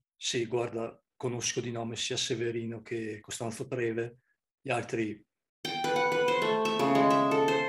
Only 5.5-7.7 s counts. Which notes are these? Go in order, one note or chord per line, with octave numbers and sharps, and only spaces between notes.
G5
B4
F#5
B4
C5
A3
E5
C#3
G#3
E5
A4
C5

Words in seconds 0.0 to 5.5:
Sì, guarda, conosco di nome sia Severino che Costanzo Preve, gli altri